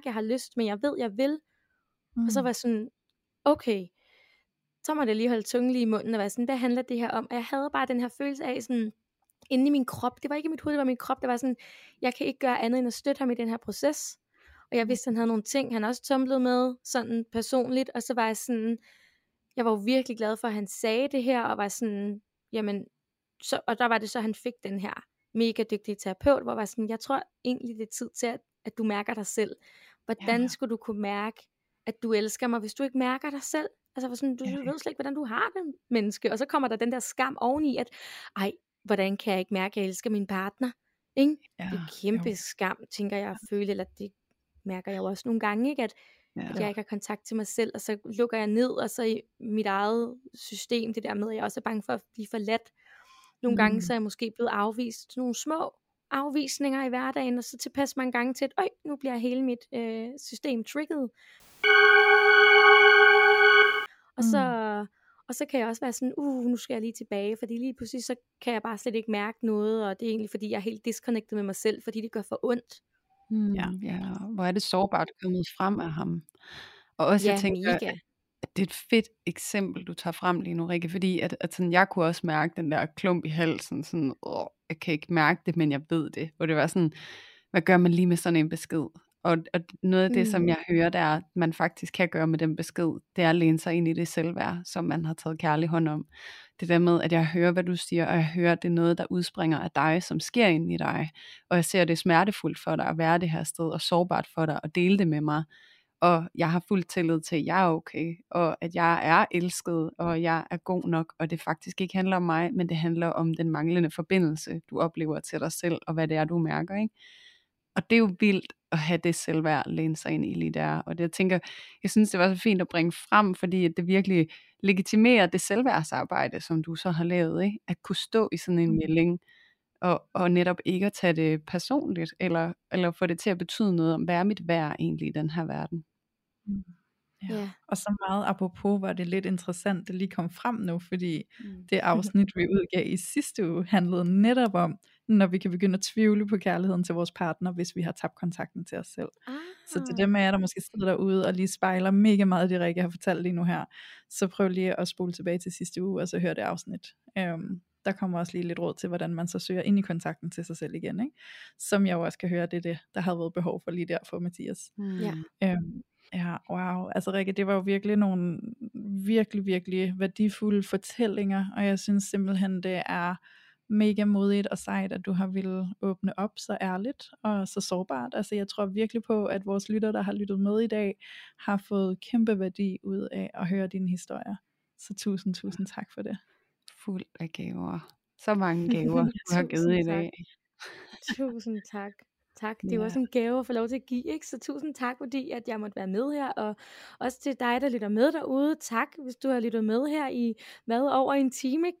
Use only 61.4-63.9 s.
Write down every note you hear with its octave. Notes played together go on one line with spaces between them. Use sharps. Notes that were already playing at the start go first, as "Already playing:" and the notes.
G#4 G5 C#6 F#6